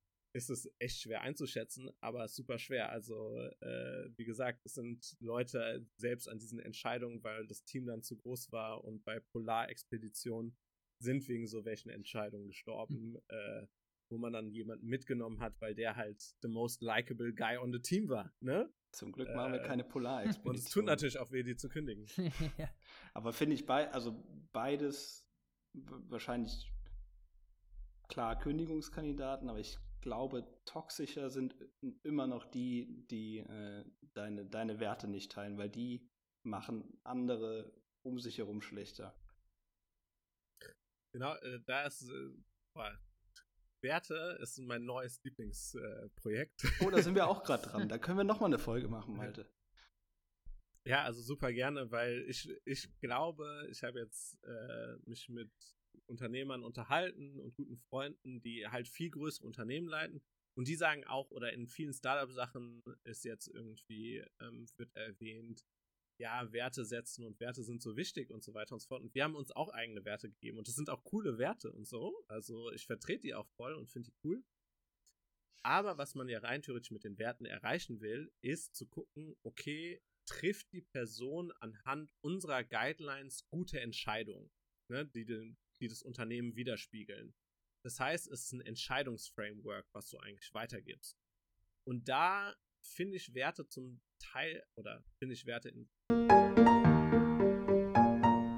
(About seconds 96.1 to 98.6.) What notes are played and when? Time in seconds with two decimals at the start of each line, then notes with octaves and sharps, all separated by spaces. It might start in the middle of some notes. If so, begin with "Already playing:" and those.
Already playing: A#3
96.30 G3 G#5
96.57 A#3
96.66 A#5
96.85 D#2
97.12 A#3
97.40 G3
97.68 G3
97.95 A#2 G#5
98.23 A#2 A#5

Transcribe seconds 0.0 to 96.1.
ist es echt schwer einzuschätzen, aber super schwer. Also, äh, wie gesagt, es sind Leute selbst an diesen Entscheidungen, weil das Team dann zu groß war und bei Polarexpeditionen sind wegen so welchen Entscheidungen gestorben. Mhm. Äh, wo man dann jemanden mitgenommen hat, weil der halt the most likable guy on the team war, ne? Zum Glück machen wir keine Polarexpedition. Und es tut natürlich auch weh, die zu kündigen. Aber finde ich bei, also beides wahrscheinlich klar Kündigungskandidaten, aber ich glaube, toxischer sind immer noch die, die äh, deine, deine Werte nicht teilen, weil die machen andere um sich herum schlechter. Genau, äh, da ist, äh, Werte ist mein neues Lieblingsprojekt. Äh, oh, da sind wir auch gerade dran. Da können wir nochmal eine Folge machen, Malte. Ja, also super gerne, weil ich, ich glaube, ich habe jetzt äh, mich mit Unternehmern unterhalten und guten Freunden, die halt viel größere Unternehmen leiten. Und die sagen auch, oder in vielen Startup-Sachen ist jetzt irgendwie, ähm, wird erwähnt, ja, Werte setzen und Werte sind so wichtig und so weiter und so fort. Und wir haben uns auch eigene Werte gegeben und das sind auch coole Werte und so. Also ich vertrete die auch voll und finde die cool. Aber was man ja rein theoretisch mit den Werten erreichen will, ist zu gucken, okay, trifft die Person anhand unserer Guidelines gute Entscheidungen, ne, die, den, die das Unternehmen widerspiegeln. Das heißt, es ist ein Entscheidungsframework, was du eigentlich weitergibst. Und da finde ich Werte zum Teil, oder finde ich Werte in